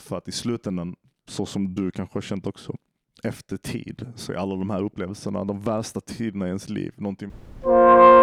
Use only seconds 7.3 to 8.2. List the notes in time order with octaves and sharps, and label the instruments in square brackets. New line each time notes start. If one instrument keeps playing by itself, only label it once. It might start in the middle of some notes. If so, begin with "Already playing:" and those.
[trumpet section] A#3 F4 C5